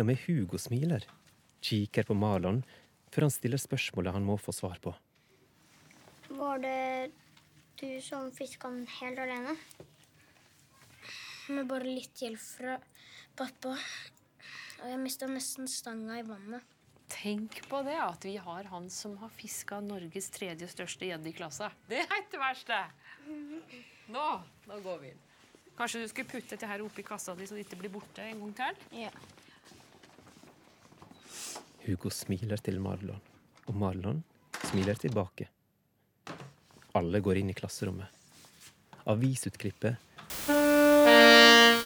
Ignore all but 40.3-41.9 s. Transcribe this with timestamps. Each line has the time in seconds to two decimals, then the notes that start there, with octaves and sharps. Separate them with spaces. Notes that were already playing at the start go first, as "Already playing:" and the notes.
40.49 D4
41.06 A#3